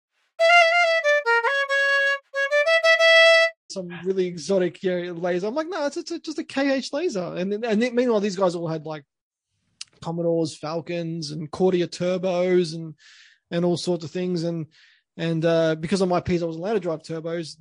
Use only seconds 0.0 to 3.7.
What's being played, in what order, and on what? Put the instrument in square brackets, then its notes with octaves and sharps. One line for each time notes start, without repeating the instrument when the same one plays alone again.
[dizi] E5
F5
E5
F5
E5
D5
A#4
A#4
C#5
C#5
C#5
D5
E5
E5
E5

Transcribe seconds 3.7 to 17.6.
some really exotic you know, laser. I'm like, no, it's, it's just a KH laser. And then- and then, meanwhile, these guys all had like Commodores, Falcons, and Cordia turbos, and and all sorts of things. And and uh, because of my piece, I wasn't allowed to drive turbos.